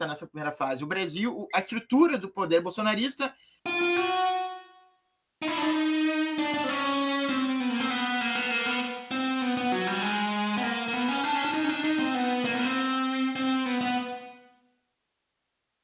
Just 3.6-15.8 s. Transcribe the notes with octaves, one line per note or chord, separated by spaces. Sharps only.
F4
F4
F#4
D#4
E4
D4
D#4
D4
D4
C4
C#4
C4
B3
A#3
C4
B3
A#3
B3
A#3
B3
C4
B3
B3
F#3
G3
G#3
B3
A#3
A#3
B3
C#4
D4
C#4
D4
D#4
C#4
D4
D#4
C4
B3
A#3
B3
C4
C4
B3
B3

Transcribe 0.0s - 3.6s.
nessa primeira fase? O Brasil, a estrutura do poder bolsonarista